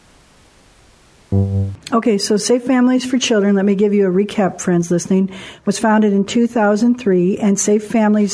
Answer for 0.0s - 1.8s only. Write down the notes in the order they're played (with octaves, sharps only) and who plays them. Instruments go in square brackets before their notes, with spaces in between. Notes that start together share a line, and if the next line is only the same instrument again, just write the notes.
[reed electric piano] G2